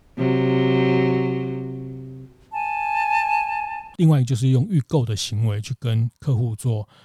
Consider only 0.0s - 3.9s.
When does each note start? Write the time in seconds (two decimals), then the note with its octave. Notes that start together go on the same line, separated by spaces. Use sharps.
0.17 C3 F#3
2.52 G#5 A5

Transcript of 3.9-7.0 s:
另外就是用预购的行为去跟客户做